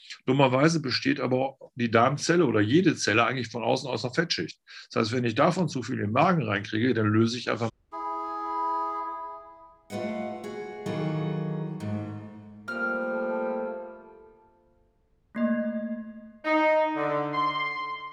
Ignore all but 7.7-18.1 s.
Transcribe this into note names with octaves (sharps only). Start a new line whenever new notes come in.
E4 G#4
A3 F4 B4 D#5 F#5
F#4 G#4
D#3 E3 F#3 A#3 G#4 A4
G#2 A3
F3 G3 A3 A#3 F6
A4
A3 A#3 D#5
D#4
D3
C6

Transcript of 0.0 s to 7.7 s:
Dummerweise besteht aber die Darmzelle oder jede Zelle eigentlich von außen aus einer Fettschicht. Das heißt, wenn ich davon zu viel in den Magen reinkriege, dann löse ich einfach